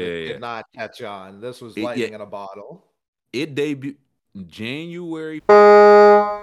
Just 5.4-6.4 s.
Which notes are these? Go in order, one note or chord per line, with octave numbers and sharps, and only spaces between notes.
G#3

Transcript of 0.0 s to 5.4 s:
it yeah. did not catch on. This was It- lightning yeah. in a bottle. It debuted January